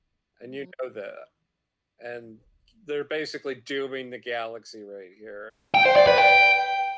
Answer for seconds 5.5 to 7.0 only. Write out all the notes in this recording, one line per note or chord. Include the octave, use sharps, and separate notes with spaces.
G5
C5
D5
B4
G5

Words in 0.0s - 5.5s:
And you mm-hmm. know that. And they're basically dooming the galaxy right here.